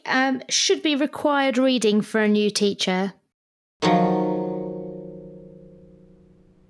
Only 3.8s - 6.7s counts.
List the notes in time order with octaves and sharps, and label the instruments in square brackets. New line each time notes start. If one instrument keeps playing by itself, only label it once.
[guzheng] D#3 F3 F#3